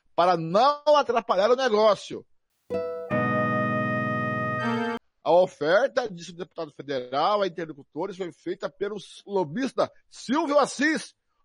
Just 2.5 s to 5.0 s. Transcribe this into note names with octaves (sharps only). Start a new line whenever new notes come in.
B4 E5
G#2 B2 D3 F#3 D#5
A#3 A4 G6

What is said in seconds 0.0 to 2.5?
para não atrapalhar o negócio.